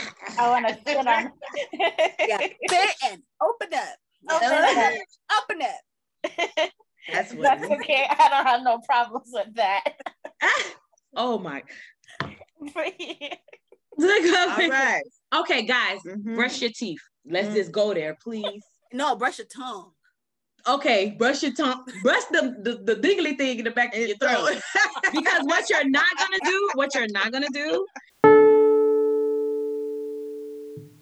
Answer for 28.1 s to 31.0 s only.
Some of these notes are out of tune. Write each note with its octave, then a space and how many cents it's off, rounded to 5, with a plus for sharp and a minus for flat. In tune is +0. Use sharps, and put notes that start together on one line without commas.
D4 +0 A4 -20